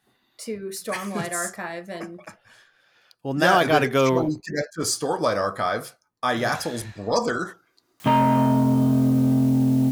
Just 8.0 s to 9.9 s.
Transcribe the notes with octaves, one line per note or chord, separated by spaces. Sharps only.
C3 A3 D#5 A#5